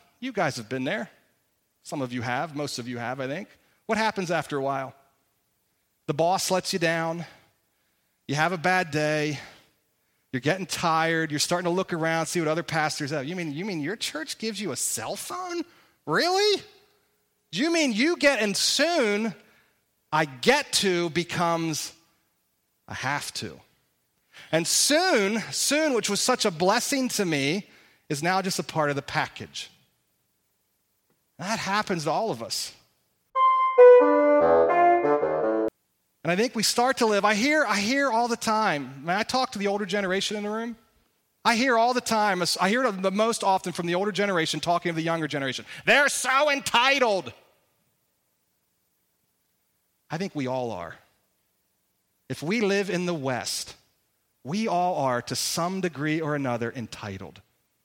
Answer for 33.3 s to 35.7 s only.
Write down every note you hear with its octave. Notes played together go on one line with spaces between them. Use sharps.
C6
B4
D4
E2
F4
D3
D#2
A2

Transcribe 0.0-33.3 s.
You guys have been there. Some of you have, most of you have, I think. What happens after a while? The boss lets you down. You have a bad day. You're getting tired. You're starting to look around, see what other pastors have. You mean, you mean your church gives you a cell phone? Really? Do you mean you get, and soon I get to becomes a have to? And soon, soon, which was such a blessing to me, is now just a part of the package. That happens to all of us.